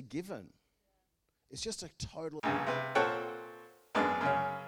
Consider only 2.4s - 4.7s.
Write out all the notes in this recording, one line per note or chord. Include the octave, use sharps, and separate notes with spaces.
A#1 G2 C#3
C3 B4
A#2 C4 A4 C#5 F#5 G5
G#1 F#2 G#3 B3 D4
F#2 C#3 C#4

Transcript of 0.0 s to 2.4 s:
a given. It's just a total